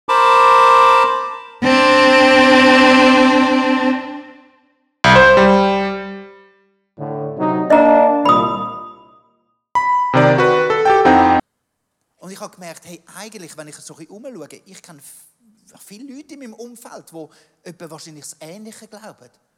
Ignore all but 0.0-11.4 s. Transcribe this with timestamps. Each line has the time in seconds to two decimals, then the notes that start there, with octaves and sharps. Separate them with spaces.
0.09 A#4 C5 A5 B5 D6
1.63 C4 D4
5.04 C2
5.15 C5
5.37 G3
6.99 A2 D3
7.38 C3 F#3 D#4
7.70 A#3 D4 D#5 A#5
8.25 C2 A#2 B5 D#6
9.75 B5
10.13 C3 D#3 D5
10.38 F#4 B4
10.70 A4
10.85 G4 A4 G5
11.05 F2 C4 D#4 E4 F#5 G5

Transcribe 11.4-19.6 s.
Und ich habe gemerkt, hey, eigentlich, wenn ich so ein bisschen umschaue, ich kenne viele Leute in meinem Umfeld, die etwa wahrscheinlich das Ähnliche glauben.